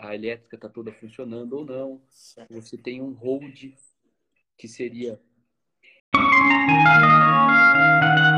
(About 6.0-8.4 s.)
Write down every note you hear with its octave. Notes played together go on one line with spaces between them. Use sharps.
C#4 C#6
C6
C#4
A#5
D#3 G#5
F5
A#3
D#5
C#4 C#5
C#4 F5
D#3 F5
D#3 F#5
F#5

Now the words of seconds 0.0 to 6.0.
a elétrica está toda funcionando ou não. Você tem um hold, que seria